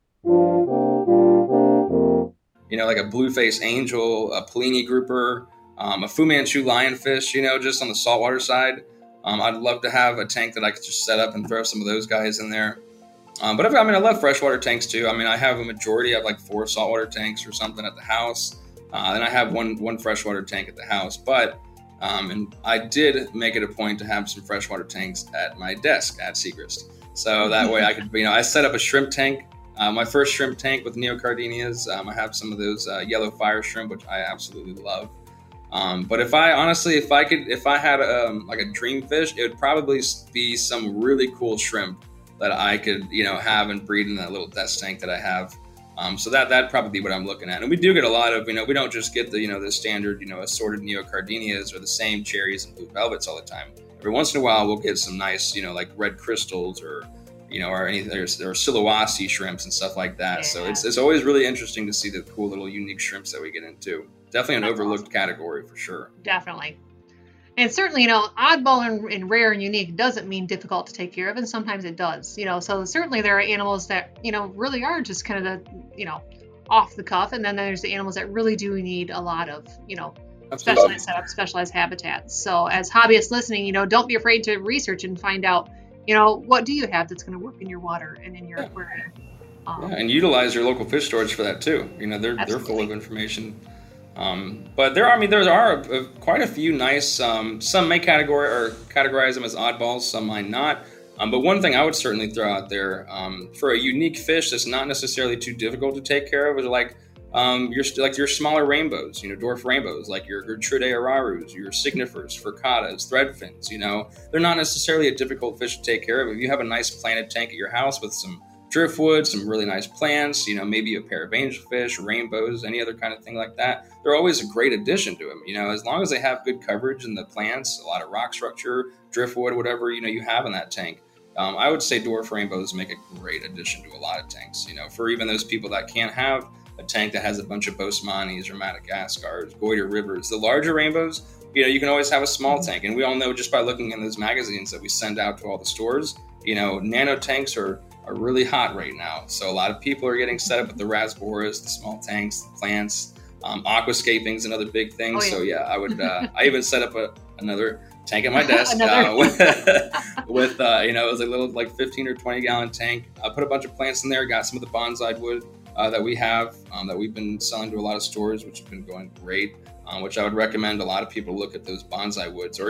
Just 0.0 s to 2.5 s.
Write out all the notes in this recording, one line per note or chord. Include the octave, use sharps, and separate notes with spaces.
G2 F3 D4 F4
C3 A#3 D4 G4
A#2 G3 D4 F4
C3 A#3 D4 G4
F2 C3 A#3